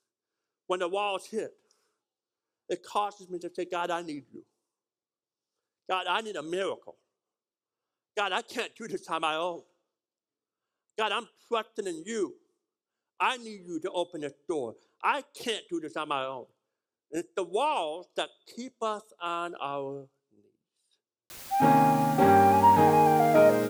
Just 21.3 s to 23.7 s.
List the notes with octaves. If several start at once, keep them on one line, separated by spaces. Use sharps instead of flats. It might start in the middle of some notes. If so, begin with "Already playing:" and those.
G5
C3 D#3 A#3 C#4 G#5
G2 G3 A#3 C#4 G4 G5
G#5
A#5
D#3 A#3 D#4 G#4 G#5
G5
G#5
G5
F5
A#2 G#3 D#4 A#4 D#5
C5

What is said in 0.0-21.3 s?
when the walls hit, it causes me to say, God, I need you. God, I need a miracle. God, I can't do this on my own. God, I'm trusting in you. I need you to open this door. I can't do this on my own. It's the walls that keep us on our knees.